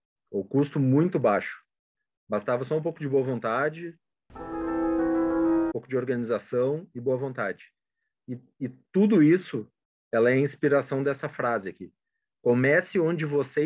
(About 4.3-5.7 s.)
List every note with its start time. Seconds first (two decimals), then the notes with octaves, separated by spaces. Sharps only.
4.35 C3 E3 A4
4.52 G#4
4.61 C5
4.66 C3 E3 A4
4.82 G#4
4.98 C3 E3 F#4
5.14 E4
5.29 C3 E3 C#4
5.45 D#4